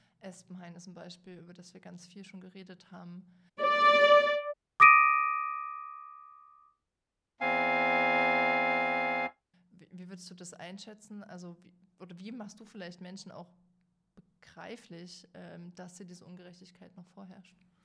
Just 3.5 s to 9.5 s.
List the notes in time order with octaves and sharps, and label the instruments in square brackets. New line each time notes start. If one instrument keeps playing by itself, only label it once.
[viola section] D5
[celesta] D6 D#6 A#6 D7 D#7
[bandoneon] E2 C4 F5 G#5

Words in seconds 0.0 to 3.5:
Espenhain ist ein Beispiel, über das wir ganz viel schon geredet haben.